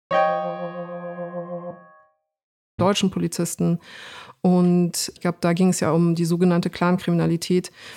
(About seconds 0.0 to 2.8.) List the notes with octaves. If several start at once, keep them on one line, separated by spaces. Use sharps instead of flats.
F3 C#5 D#5 G5